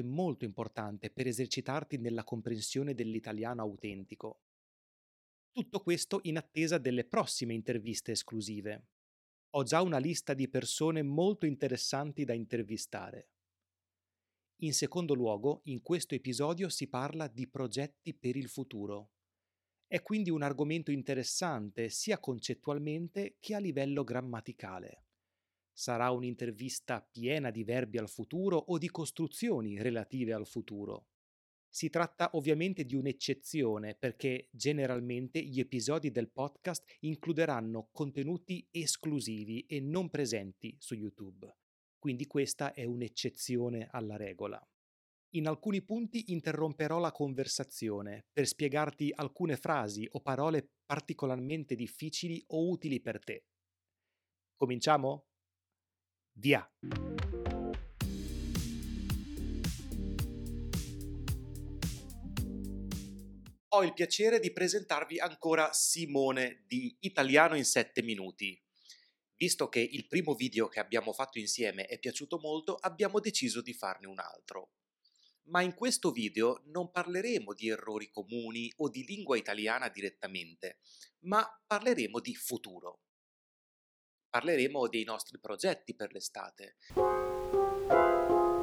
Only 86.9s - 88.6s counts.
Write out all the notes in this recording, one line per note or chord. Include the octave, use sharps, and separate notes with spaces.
F#4 G#4 C5
G4
F4 G#4 B4 C5 E5 F5
F4 G#4